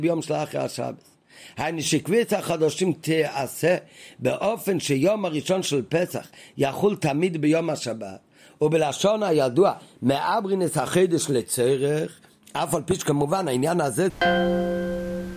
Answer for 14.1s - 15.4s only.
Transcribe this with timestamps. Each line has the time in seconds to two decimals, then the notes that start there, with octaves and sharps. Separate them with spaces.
14.21 F#3 F4 C5 F5 G6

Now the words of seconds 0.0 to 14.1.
ביום של אחרי השבת. היינו שקביעת החדשים תעשה באופן שיום הראשון של פסח יחול תמיד ביום השבת ובלשון הידוע מאברינס החידש לצרך אף על פי שכמובן העניין הזה